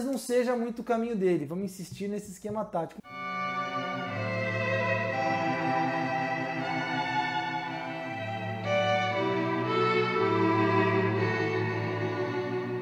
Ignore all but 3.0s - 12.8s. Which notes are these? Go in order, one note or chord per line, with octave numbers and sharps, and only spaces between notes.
C3 F#3 D5 F#5
A2 F#3 C5 E5
C3 E3 E5 G5
E5 G5
C3 E3
F#5 A5
C3 E3
E5 G5
A2 F#3
D5 F#5
B2 F#3 E4 G4
F#4 A4
A2 F#3 E4 G4
A2 E3 F#4 A4
D4 F#4
B2 F#3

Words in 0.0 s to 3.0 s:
não seja muito o caminho dele. Vamos insistir nesse esquema tático.